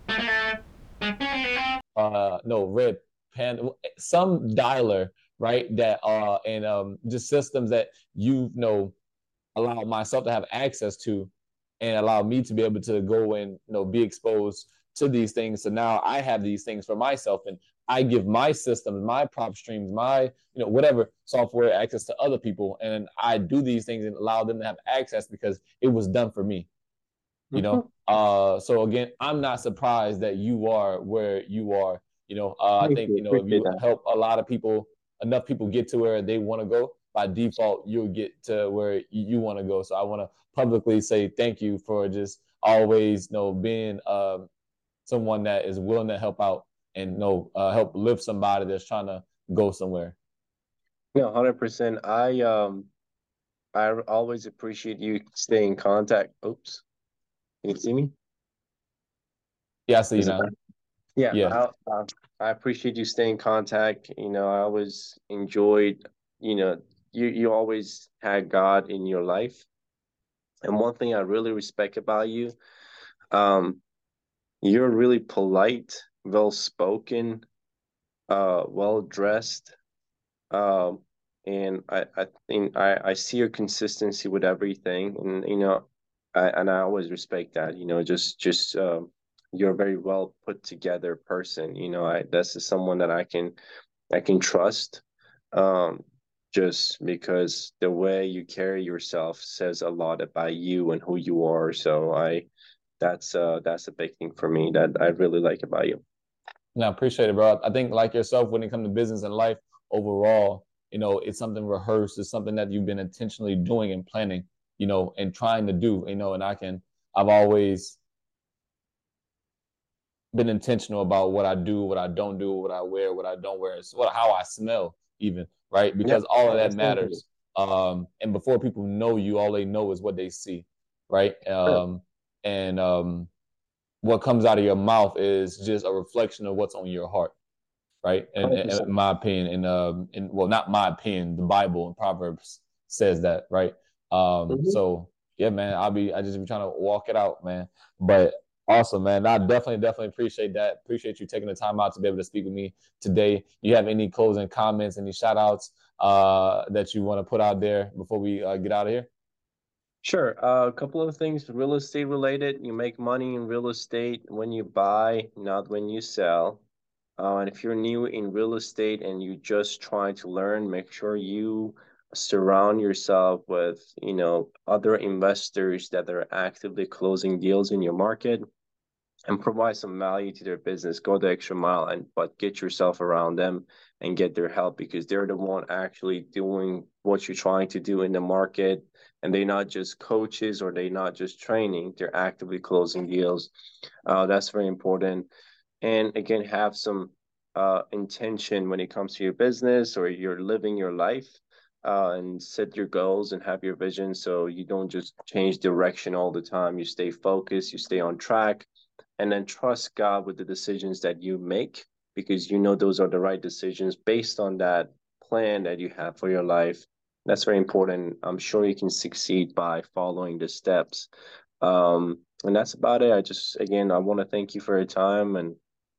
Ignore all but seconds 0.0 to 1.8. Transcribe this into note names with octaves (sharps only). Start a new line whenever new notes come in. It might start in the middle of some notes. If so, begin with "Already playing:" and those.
A3
A#3
A3
G#3
C#4
C4
B3
C4